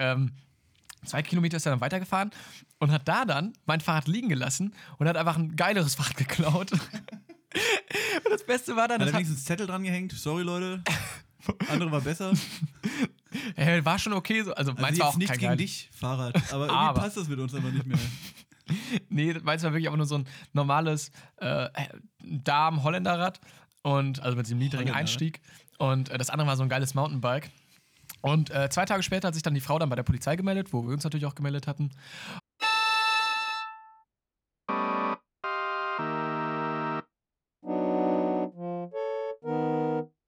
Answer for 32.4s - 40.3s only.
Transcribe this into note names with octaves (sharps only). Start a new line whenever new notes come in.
A5 E6
G3 A3 B3 C#4 D5 D#5
G4 D#5 F5 C6
D#3 A#3 G4 E5
F#3 B3 D4 D#4
F3
A4 C#5
D#3 B3 A#4